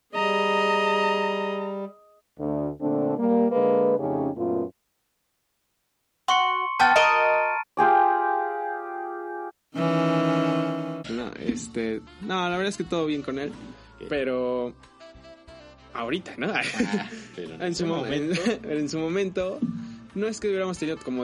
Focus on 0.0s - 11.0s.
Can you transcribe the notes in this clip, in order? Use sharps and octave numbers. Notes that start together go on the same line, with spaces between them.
G3 G#4 D#5 A#5
D2 D3
A#2 D3 A3 C4 D4
G3 A#3
D3 G#3 A#3 B4
F2 C#3 A3 C#4 D#4 G4
F#2 A#2 A3 B3 F4
F#4 C6 C#6 C#7
B3 G5 A5 F6 G6 A6
F#4 A#4 D#5 A#5 D7 D#7
F4 G4 G#4 D5
D#3 E3 C#4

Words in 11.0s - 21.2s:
no, este. No, la verdad es que todo bien con él. Pero. Ahorita, ¿no? Ah, pero en, su momento. en su momento, no es que hubiéramos tenido como